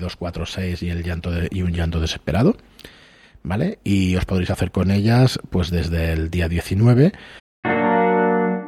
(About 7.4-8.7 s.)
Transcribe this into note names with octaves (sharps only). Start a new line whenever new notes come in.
F#3 A#3 D4 F#4